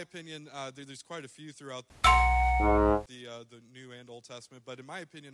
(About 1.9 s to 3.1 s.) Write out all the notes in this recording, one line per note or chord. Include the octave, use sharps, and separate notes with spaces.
B1 F#5 A#5 C6 E6
G#2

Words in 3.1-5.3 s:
the, uh, the New and Old Testament, but in my opinion,